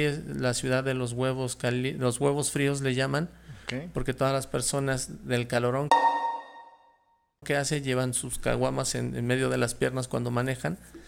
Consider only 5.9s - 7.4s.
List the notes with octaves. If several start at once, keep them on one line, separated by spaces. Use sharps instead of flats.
A#5